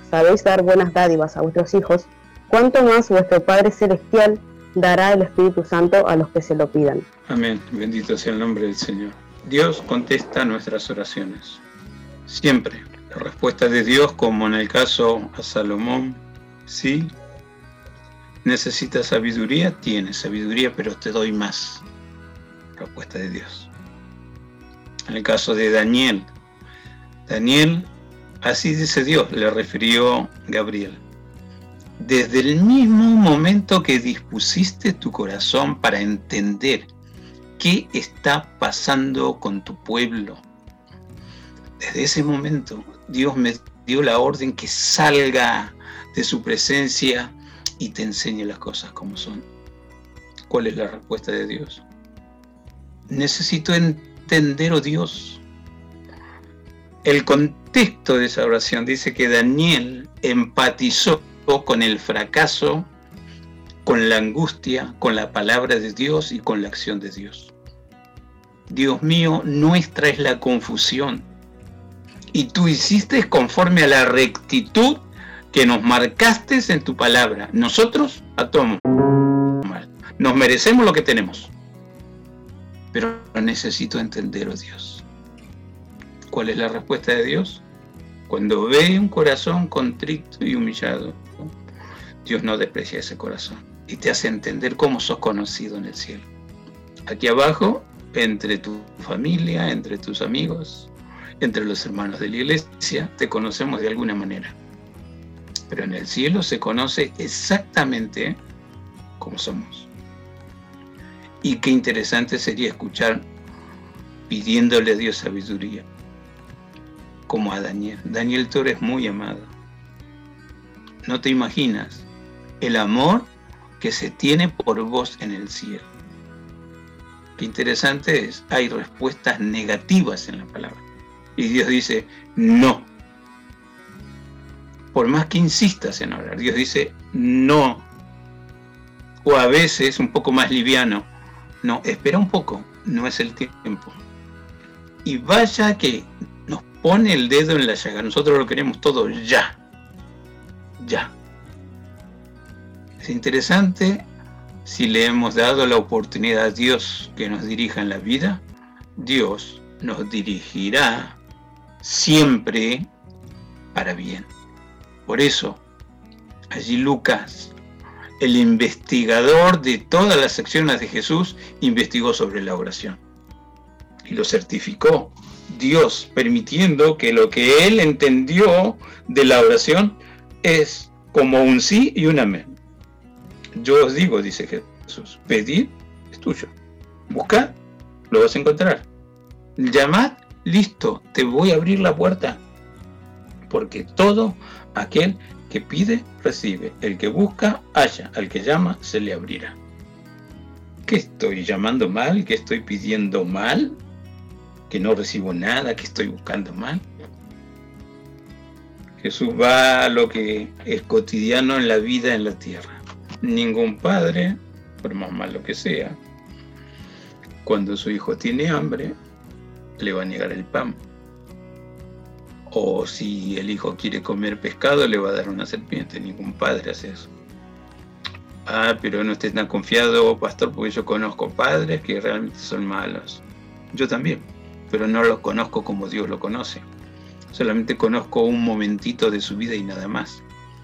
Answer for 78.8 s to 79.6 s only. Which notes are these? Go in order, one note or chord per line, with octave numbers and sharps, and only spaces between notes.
C3
G3
C#3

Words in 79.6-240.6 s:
mal. Nos merecemos lo que tenemos. Pero necesito entender, oh Dios. ¿Cuál es la respuesta de Dios? Cuando ve un corazón contrito y humillado, Dios no desprecia ese corazón y te hace entender cómo sos conocido en el cielo. Aquí abajo entre tu familia, entre tus amigos, entre los hermanos de la iglesia, te conocemos de alguna manera. Pero en el cielo se conoce exactamente como somos. Y qué interesante sería escuchar pidiéndole a Dios sabiduría, como a Daniel. Daniel, tú eres muy amado. No te imaginas el amor que se tiene por vos en el cielo. Qué interesante es, hay respuestas negativas en la palabra. Y Dios dice, no. Por más que insistas en orar, Dios dice, no. O a veces un poco más liviano, no, espera un poco, no es el tiempo. Y vaya que pone el dedo en la llaga, nosotros lo queremos todo ya. Ya. Es interesante si le hemos dado la oportunidad a Dios que nos dirija en la vida, Dios nos dirigirá siempre para bien. Por eso, allí Lucas, el investigador de todas las secciones de Jesús, investigó sobre la oración y lo certificó. Dios permitiendo que lo que él entendió de la oración es como un sí y un amén. Yo os digo, dice Jesús, pedid, es tuyo. Buscad, lo vas a encontrar. Llamad, listo, te voy a abrir la puerta. Porque todo aquel que pide, recibe. El que busca, halla. Al que llama, se le abrirá. ¿Qué estoy llamando mal? ¿Qué estoy pidiendo mal? ¿Que no recibo nada? ¿Que estoy buscando mal? Jesús va a lo que es cotidiano en la vida en la tierra. Ningún padre, por más malo que sea, cuando su hijo tiene hambre, le va a negar el pan. O si el hijo quiere comer pescado, le va a dar una serpiente. Ningún padre hace eso. Ah, pero no estés tan confiado, pastor, porque yo conozco padres que realmente son malos. Yo también, pero no los conozco como Dios lo conoce. Solamente conozco un momentito de su vida y nada más.